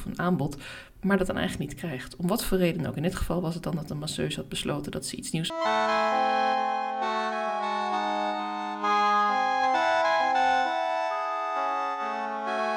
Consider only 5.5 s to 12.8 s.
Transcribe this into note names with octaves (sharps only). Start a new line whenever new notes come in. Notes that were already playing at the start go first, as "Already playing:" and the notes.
Already playing: E4
C6
A3 F#5 A5
G#5 C6
C4
A3
F#4 F#5 A5
E5 G#5
G#3
F#5 A5
D#4 F#5 A5
G#3
G#4 G#5 C6
C4
C6
E4 F#5 A5
G#5 C6
C4
F#5 A5
E4
G#4
C#4
A3
F#4 E5 G#5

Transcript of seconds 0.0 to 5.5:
een aanbod, maar dat dan eigenlijk niet krijgt. Om wat voor reden ook. In dit geval was het dan dat een masseuse had besloten dat ze iets nieuws